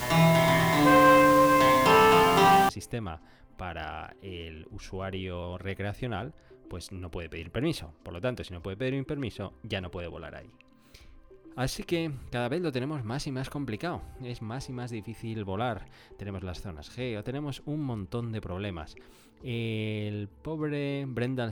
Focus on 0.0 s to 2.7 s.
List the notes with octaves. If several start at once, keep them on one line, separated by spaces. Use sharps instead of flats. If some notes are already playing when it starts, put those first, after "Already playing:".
Already playing: B2
E3
C3
B2
C3
D3
C5
C5
C3
G3 A4
F3
G3 G4